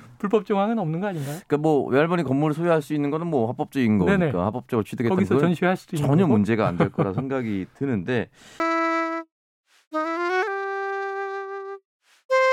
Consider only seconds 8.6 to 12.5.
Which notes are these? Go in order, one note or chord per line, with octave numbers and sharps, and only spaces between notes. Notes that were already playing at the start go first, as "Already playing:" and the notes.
Already playing: E4
D#4
E4
F4
F#4
A4
G4
C5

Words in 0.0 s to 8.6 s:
불법 정황은 없는 거 아닌가요? 그러니까 뭐 외할머니 건물을 소유할 수 있는 거는 뭐 합법적인 거니까 네네. 합법적으로 취득했던 거기서 전시할 수도 있는 전혀 거고? 문제가 안 될 거라 생각이 드는데